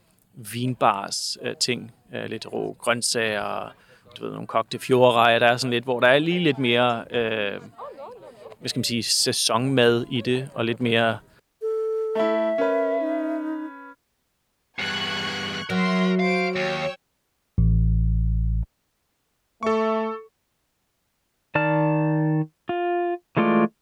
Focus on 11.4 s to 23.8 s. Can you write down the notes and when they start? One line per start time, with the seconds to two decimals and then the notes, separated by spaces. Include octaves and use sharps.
11.61 A4
12.15 A3 E4 E5
12.58 C#4 A#4 B4
13.00 D#4
14.79 E2 G2 C#6 F#6 G#6
15.70 F#3 A#4 E5 C6
16.19 C5 F5 D7
16.56 D#2 C#5 G5 E6
17.58 A1
19.63 A3 A4 C#6
21.55 D#3 D5 A5 F6
22.69 F4
23.37 E3 G#3 A3 F4 D5